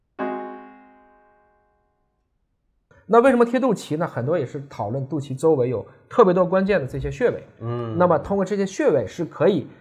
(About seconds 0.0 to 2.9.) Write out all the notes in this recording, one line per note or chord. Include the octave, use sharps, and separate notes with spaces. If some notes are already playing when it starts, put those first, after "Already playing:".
G#3 C4 F#4